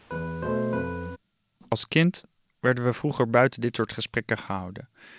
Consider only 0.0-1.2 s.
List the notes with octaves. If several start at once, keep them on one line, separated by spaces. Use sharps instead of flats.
E2 B4
B2 A3 C5
F2 B4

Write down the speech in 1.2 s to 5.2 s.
Als kind werden we vroeger buiten dit soort gesprekken gehouden.